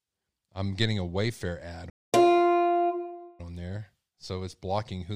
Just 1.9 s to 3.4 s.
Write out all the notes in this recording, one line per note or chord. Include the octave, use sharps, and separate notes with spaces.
F4